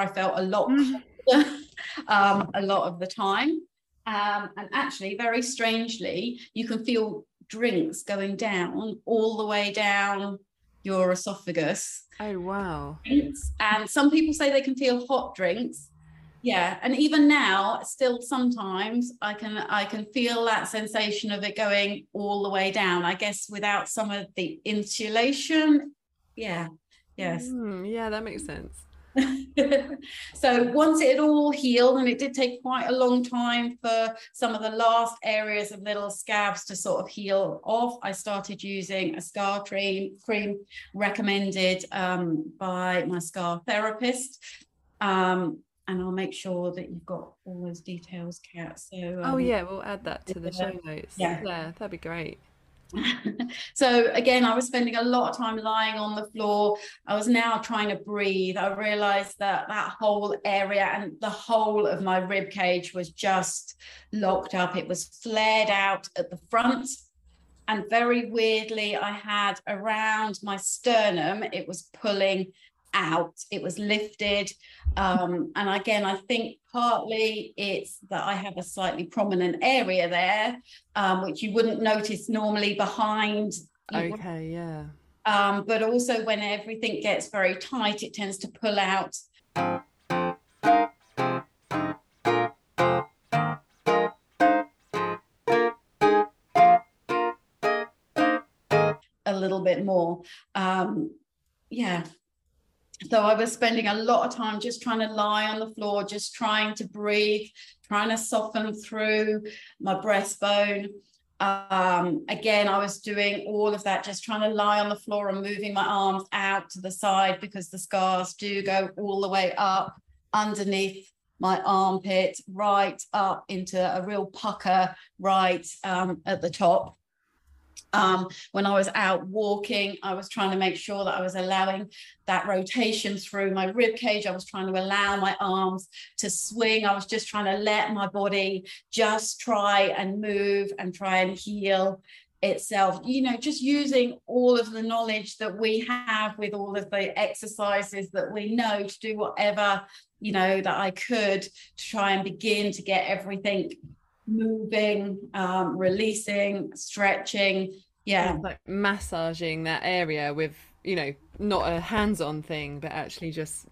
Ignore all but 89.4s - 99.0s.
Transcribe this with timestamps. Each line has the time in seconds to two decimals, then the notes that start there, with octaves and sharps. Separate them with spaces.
89.56 G#2 F3 C4
90.10 F2 F3 C4
90.63 G#3 D#4 A#4 F5
91.17 C3 F3 G#3 C4
91.71 F2 C3 G#3 D#4
92.25 A#2 G#3 F4 A#4
92.78 F2 C3 G#3 F4 C5
93.32 G#2 D#3 A#3
93.86 F3 G#3 F4 A#4 D#5
94.40 G#3 D#4 C5 F5
94.94 G#2 F3 G#3
95.48 A#3 F4 A#4
96.01 G#3 D#4 G#4
96.55 F3 A#3 F4 G#4 F5
97.09 A#3 F4 A#4
97.63 A#3 G#4 D#5
98.16 A#3 D#4 C5 D#5
98.71 G#2 D#3 A#3 G#4 D#5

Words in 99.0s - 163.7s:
a little bit more. Um, yeah. So I was spending a lot of time just trying to lie on the floor, just trying to breathe, trying to soften through my breastbone um, again, I was doing all of that, just trying to lie on the floor and moving my arms out to the side because the scars do go all the way up underneath my armpit, right up into a real pucker right um, at the top. Um, when I was out walking, I was trying to make sure that I was allowing that rotation through my rib cage. I was trying to allow my arms to swing. I was just trying to let my body just try and move and try and heal itself you know just using all of the knowledge that we have with all of the exercises that we know to do whatever you know that i could to try and begin to get everything moving, um, releasing, stretching. Yeah. Like massaging that area with, you know, not a hands on thing, but actually just